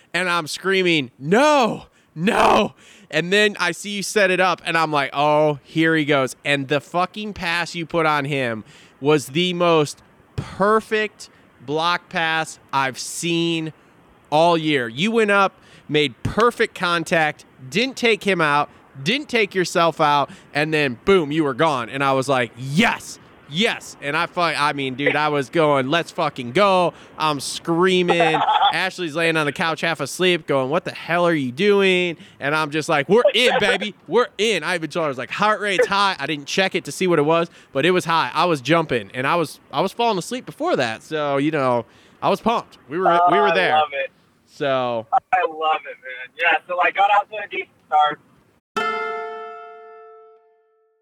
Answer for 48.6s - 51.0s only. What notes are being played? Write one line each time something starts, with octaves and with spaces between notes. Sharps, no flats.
A4 F5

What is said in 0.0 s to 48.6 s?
and I'm screaming, no, no. And then I see you set it up, and I'm like, oh, here he goes. And the fucking pass you put on him was the most perfect block pass I've seen all year. You went up, made perfect contact, didn't take him out, didn't take yourself out, and then boom, you were gone. And I was like, yes, yes. And I, fu- I mean, dude, I was going, let's fucking go. I'm screaming. Ashley's laying on the couch half asleep, going, what the hell are you doing? And I'm just like, we're in, baby, we're in. I even told her, I was like, heart rate's high. I didn't check it to see what it was, but it was high. I was jumping, and I was, I was falling asleep before that. So you know, I was pumped. We were, we Oh, were I there. So I love it, man. Yeah, so I got out to a decent start,